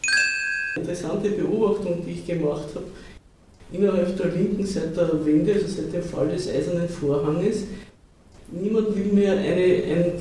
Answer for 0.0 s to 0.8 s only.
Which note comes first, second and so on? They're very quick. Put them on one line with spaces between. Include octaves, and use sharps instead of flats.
D#7 G6 G#6 E7